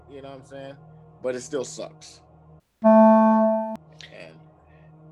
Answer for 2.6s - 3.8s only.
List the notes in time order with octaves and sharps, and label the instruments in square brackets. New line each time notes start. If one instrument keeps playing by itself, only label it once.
[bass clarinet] A3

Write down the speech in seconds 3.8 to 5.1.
And